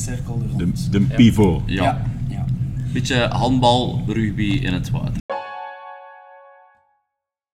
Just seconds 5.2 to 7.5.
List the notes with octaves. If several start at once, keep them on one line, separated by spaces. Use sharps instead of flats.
C#5 F#5 G#5 A5